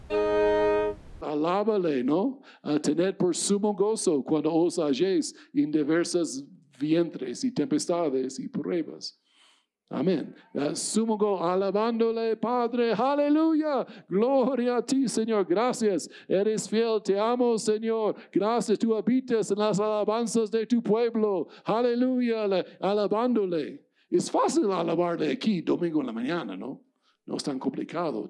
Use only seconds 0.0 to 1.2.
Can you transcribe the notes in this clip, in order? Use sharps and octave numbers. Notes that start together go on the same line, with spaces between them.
G#2 D#4 G#4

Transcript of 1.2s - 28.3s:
alábale, ¿no? A tener por sumo gozo cuando os halléis en diversas vientres y tempestades y pruebas. Amén. Sumo alabándole, Padre, aleluya. Gloria a ti, Señor. Gracias. Eres fiel. Te amo, Señor. Gracias. Tú habitas en las alabanzas de tu pueblo. Aleluya. Alabándole. Es fácil alabarle aquí, domingo en la mañana, ¿no? No es tan complicado.